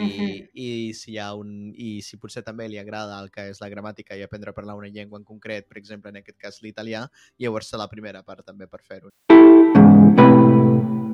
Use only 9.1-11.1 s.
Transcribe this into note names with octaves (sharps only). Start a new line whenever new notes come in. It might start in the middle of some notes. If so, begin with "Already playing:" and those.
E4 G4 A4
E2 G#2 C#3
A2 C3 B4 B5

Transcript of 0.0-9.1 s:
uh -huh. i si hi ha un i si potser també li agrada el que és la gramàtica i aprendre a parlar una llengua en concret, per exemple, en aquest cas l'italià, llavors serà la primera part també per fer-ho,